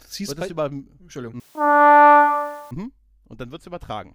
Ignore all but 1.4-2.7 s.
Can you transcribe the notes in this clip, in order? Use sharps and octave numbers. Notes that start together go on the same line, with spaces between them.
D4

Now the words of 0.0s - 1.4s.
wird das über. Entschuldigung.